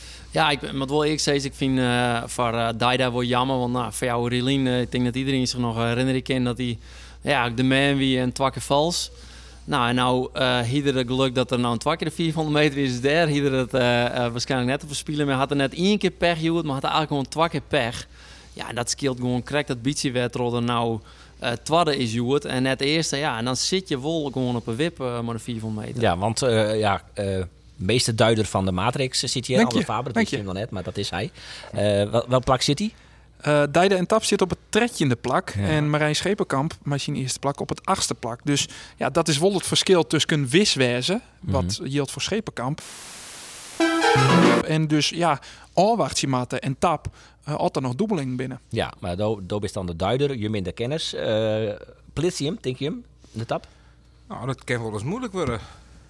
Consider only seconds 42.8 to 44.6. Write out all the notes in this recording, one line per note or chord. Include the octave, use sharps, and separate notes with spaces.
E4 G5
A4 A#4 G5 G#5
C3 G#4 E6
F3 G3 B3 E4 C#5
A#3 B3 D4 F4 F#4